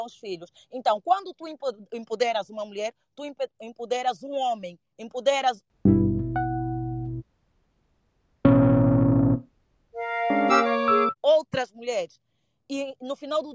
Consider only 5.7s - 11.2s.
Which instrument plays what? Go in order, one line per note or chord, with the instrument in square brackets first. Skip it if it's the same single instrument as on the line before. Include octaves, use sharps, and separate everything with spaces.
[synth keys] G#1 B2 E4 [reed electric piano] G2
[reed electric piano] F#5
[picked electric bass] A1 B2 C#4
[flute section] A#4 F5
[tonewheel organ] G#3 C#4 D4
[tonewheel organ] A#3 D6 [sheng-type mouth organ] C#4 G4 E6
[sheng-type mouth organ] C#5
[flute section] G#4 [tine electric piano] E6